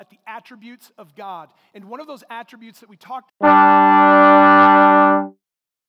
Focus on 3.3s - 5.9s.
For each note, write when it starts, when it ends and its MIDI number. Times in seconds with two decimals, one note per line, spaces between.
3.43 5.24 55
3.43 5.24 62